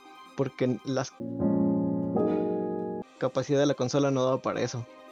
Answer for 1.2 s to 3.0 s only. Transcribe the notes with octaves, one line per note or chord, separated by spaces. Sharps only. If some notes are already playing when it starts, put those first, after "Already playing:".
Already playing: A#2 F3 C#4
A#2 F3 G#3 C#4
F#3 A#3 D#4 G#4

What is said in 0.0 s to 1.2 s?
porque la